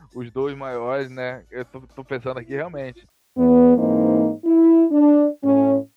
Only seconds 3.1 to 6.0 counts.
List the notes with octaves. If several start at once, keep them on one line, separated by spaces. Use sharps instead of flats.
E2 B3
G#2 E3 A#3 C4 D#4
E4
D4
A2 C#4